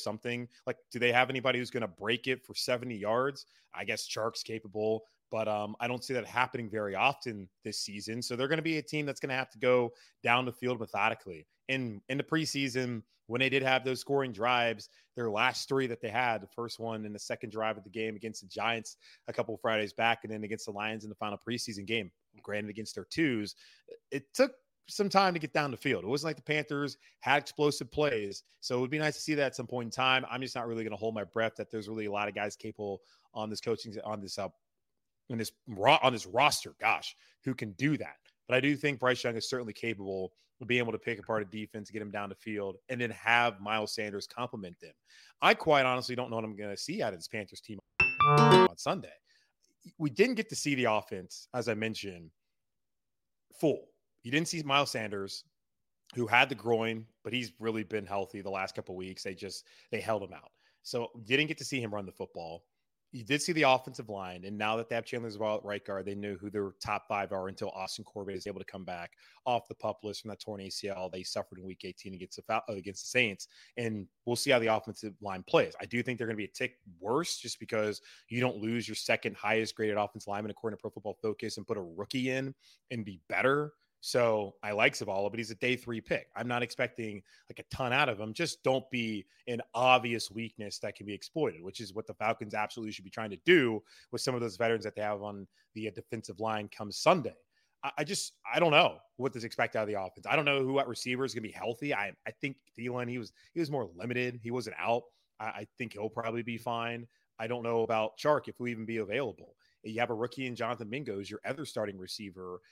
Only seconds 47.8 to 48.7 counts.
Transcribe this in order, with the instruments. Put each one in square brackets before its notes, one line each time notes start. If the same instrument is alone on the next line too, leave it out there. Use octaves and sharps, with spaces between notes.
[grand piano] E7
[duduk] D3 [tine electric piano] D6
[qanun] A#3
[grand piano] F#3 [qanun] D5 E5